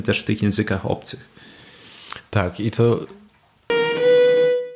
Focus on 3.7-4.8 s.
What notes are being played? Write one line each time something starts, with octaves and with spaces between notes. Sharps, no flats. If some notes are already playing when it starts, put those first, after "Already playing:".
Already playing: A#4
B4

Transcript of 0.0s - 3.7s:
też w tych językach obcych. Tak, i to